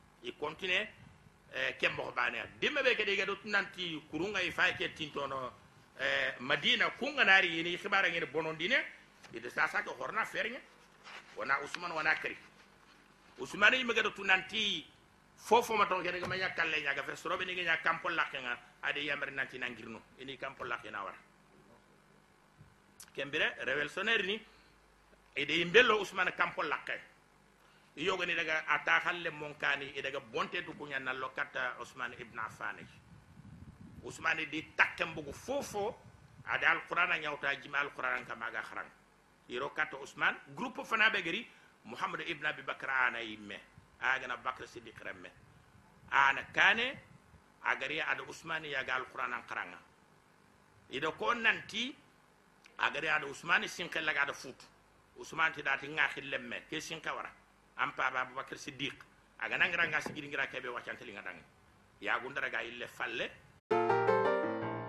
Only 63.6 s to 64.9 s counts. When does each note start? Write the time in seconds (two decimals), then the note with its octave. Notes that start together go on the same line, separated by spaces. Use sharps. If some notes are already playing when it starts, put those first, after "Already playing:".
63.71 A#2 F4 A4
63.89 A#1 G4 A#4
64.07 G3 A4 C5
64.25 C4 A#4 D5
64.43 A2
64.62 A#1